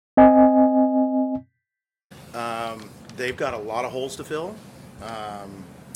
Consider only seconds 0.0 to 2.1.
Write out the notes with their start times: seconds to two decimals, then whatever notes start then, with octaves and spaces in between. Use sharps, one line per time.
0.17 C4 D#5 G#5